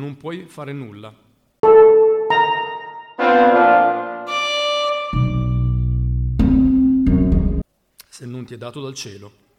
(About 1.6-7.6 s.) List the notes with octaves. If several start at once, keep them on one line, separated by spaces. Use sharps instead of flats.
A4
A#5
B3 C4 D4 F4
A#2 F3 D4 F4
D5
B1
C4
F#2
G#3